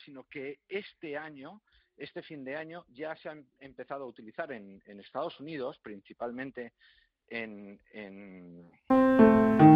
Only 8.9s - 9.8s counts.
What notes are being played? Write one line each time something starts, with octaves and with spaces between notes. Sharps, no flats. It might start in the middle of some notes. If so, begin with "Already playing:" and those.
Already playing: C4
A3
D#3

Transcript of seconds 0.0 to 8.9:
sino que este año, este fin de año, ya se ha em-, empezado a utilizar en, en Estados Unidos, principalmente en, en,